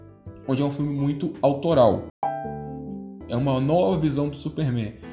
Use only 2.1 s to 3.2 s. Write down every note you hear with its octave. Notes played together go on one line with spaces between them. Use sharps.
D3 E5 G5
D2
C4
G3